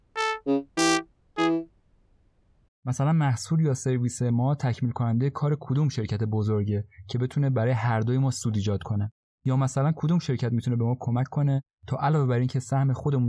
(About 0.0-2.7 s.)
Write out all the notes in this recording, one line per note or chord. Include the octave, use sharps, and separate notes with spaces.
A4
C#3
E3 G4
E3 G#4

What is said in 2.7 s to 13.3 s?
مثلا محصول یا سرویس ما تکمیل کننده کار کدوم شرکت بزرگه که بتونه برای هر دوی ما سود ایجاد کنه؟ یا مثلا کدوم شرکت می‌تونه به ما کمک کنه تا علاوه بر اینکه سهم خودمون